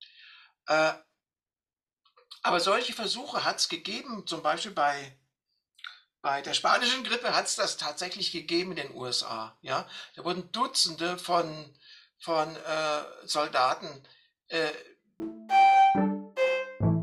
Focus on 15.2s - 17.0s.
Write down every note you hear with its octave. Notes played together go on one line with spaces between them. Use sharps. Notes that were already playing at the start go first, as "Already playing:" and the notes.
Already playing: A3 E4
G5
G3 D4 A4
C5
A2 E3 A3 E4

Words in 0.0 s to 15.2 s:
Äh, aber solche Versuche hat es gegeben, zum Beispiel bei, bei der spanischen Grippe hat es das tatsächlich gegeben in den USA, ja. Da wurden Dutzende von, von äh, Soldaten äh,